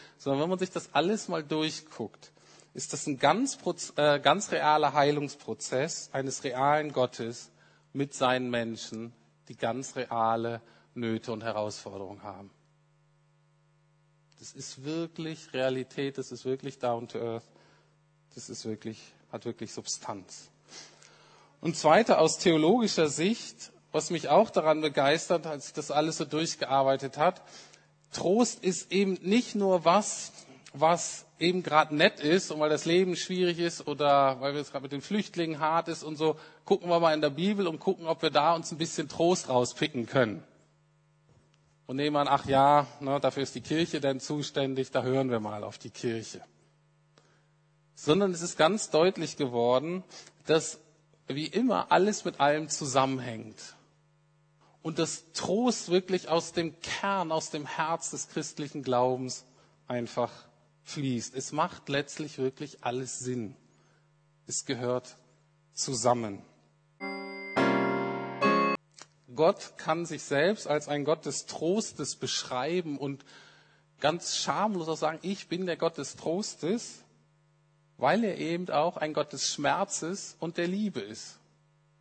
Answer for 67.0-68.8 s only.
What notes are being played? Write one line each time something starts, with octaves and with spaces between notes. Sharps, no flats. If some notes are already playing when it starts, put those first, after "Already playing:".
Already playing: G3 C#4 G4 C7
C3 G3 A#3 C#4 F4
F3 G#3 C#4 G#4 C#5 C#6